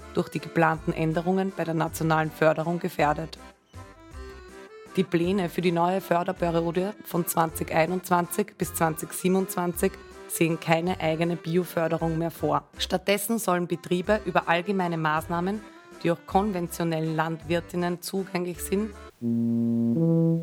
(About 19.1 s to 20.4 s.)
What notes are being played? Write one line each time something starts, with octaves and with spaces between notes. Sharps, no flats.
A#2
E3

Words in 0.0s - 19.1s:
durch die geplanten Änderungen bei der nationalen Förderung gefährdet. Die Pläne für die neue Förderperiode von 2021 bis 2027 sehen keine eigene Bioförderung mehr vor. Stattdessen sollen Betriebe über allgemeine Maßnahmen, die auch konventionellen Landwirtinnen zugänglich sind,